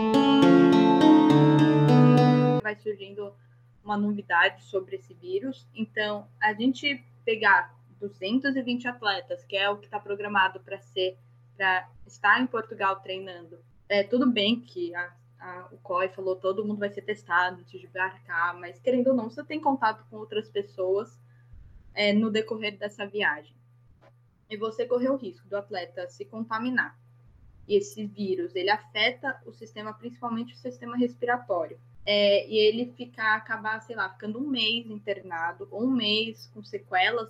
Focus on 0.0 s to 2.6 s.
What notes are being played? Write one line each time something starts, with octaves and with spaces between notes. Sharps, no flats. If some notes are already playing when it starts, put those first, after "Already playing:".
Already playing: A3
C#4
F3
A3
D#4
D3
D3
B3
B3